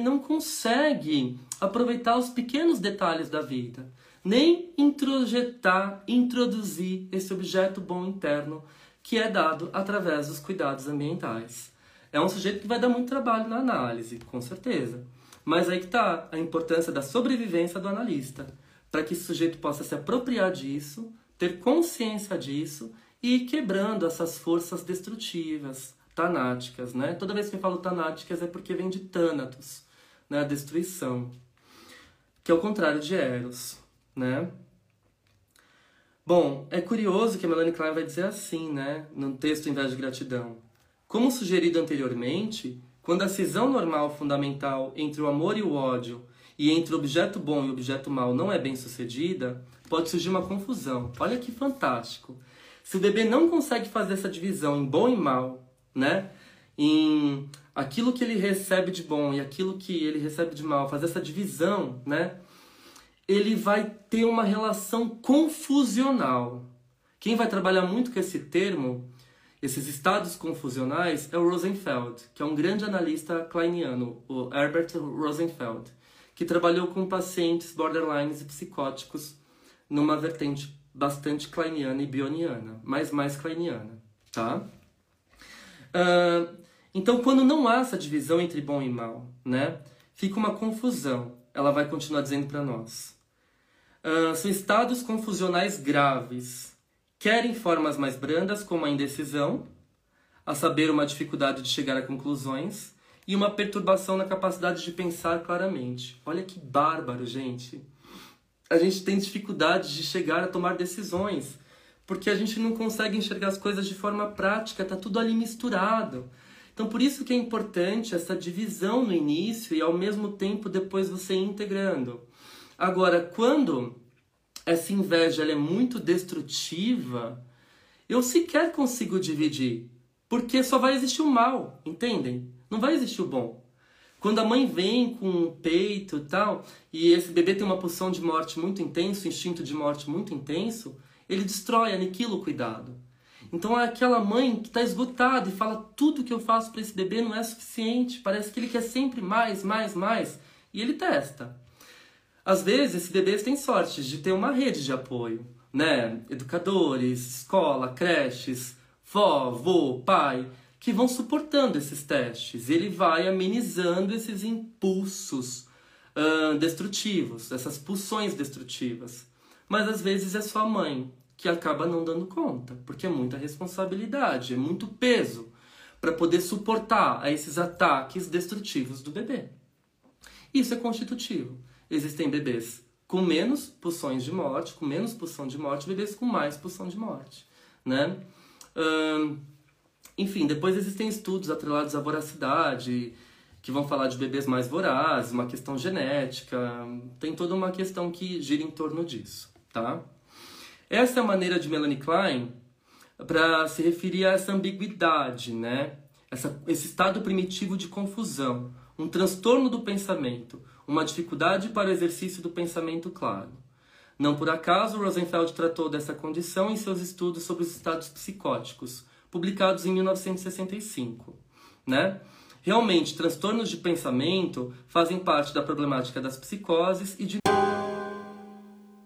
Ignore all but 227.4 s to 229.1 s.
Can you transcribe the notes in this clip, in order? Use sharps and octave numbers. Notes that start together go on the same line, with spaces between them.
G#3 G4 B4 G5 G#5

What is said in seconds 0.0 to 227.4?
não consegue aproveitar os pequenos detalhes da vida, nem introjetar, introduzir esse objeto bom interno que é dado através dos cuidados ambientais. É um sujeito que vai dar muito trabalho na análise, com certeza. Mas aí que está a importância da sobrevivência do analista, para que esse sujeito possa se apropriar disso, ter consciência disso e quebrando essas forças destrutivas, tanáticas, né? Toda vez que eu falo tanáticas é porque vem de Thanatos, né? A destruição, que é o contrário de Eros, né? Bom, é curioso que a Melanie Klein vai dizer assim, né, no texto Inveja de Gratidão. Como sugerido anteriormente, quando a cisão normal fundamental entre o amor e o ódio e entre o objeto bom e o objeto mal não é bem sucedida, pode surgir uma confusão. Olha que fantástico. Se o bebê não consegue fazer essa divisão em bom e mal, né? Em aquilo que ele recebe de bom e aquilo que ele recebe de mal, fazer essa divisão, né? Ele vai ter uma relação confusional. Quem vai trabalhar muito com esse termo, esses estados confusionais, é o Rosenfeld, que é um grande analista kleiniano, o Herbert Rosenfeld, que trabalhou com pacientes borderlines e psicóticos numa vertente bastante kleiniana e bioniana, mas mais kleiniana, tá? Uh, então, quando não há essa divisão entre bom e mal, né, fica uma confusão. Ela vai continuar dizendo para nós. Uh, são estados confusionais graves, quer em formas mais brandas, como a indecisão, a saber, uma dificuldade de chegar a conclusões, e uma perturbação na capacidade de pensar claramente. Olha que bárbaro, gente. A gente tem dificuldade de chegar a tomar decisões, porque a gente não consegue enxergar as coisas de forma prática, tá tudo ali misturado. Então, por isso que é importante essa divisão no início e ao mesmo tempo depois você integrando. Agora, quando essa inveja é muito destrutiva, eu sequer consigo dividir, porque só vai existir o mal, entendem? Não vai existir o bom. Quando a mãe vem com um peito e tal, e esse bebê tem uma pulsão de morte muito intenso, instinto de morte muito intenso, ele destrói, aniquila o cuidado. Então é aquela mãe que está esgotada e fala tudo que eu faço para esse bebê não é suficiente, parece que ele quer sempre mais, mais, mais, e ele testa. Às vezes, esse bebê tem sorte de ter uma rede de apoio, né? Educadores, escola, creches, vó, vô, pai, que vão suportando esses testes. Ele vai amenizando esses impulsos uh, destrutivos, essas pulsões destrutivas. Mas às vezes é sua mãe que acaba não dando conta, porque é muita responsabilidade, é muito peso para poder suportar a esses ataques destrutivos do bebê. Isso é constitutivo. Existem bebês com menos pulsões de morte, com menos pulsão de morte, bebês com mais pulsão de morte, né? Enfim, depois existem estudos atrelados à voracidade, que vão falar de bebês mais vorazes, uma questão genética, tem toda uma questão que gira em torno disso, tá? Essa é a maneira de Melanie Klein para se referir a essa ambiguidade, né? Essa, esse estado primitivo de confusão, um transtorno do pensamento, uma dificuldade para o exercício do pensamento claro. Não por acaso, Rosenfeld tratou dessa condição em seus estudos sobre os estados psicóticos, publicados em 1965. Né? Realmente, transtornos de pensamento fazem parte da problemática das psicoses e de